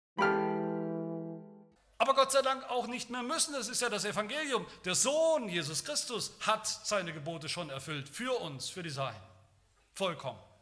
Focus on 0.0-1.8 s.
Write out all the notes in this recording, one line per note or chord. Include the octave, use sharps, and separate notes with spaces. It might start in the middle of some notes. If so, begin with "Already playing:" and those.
E3 G#3 G4 A4 B5 F6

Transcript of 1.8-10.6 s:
aber Gott sei Dank auch nicht mehr müssen. Das ist ja das Evangelium. Der Sohn Jesus Christus hat seine Gebote schon erfüllt für uns, für die Sein. Vollkommen.